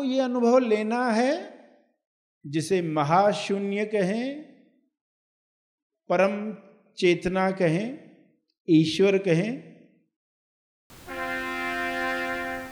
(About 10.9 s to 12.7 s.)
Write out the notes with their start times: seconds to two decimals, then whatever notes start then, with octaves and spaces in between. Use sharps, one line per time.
11.08 C4 F4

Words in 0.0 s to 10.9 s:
ये अनुभव लेना है, जिसे महाशून्य कहें, परम चेतना कहें, ईश्वर कहें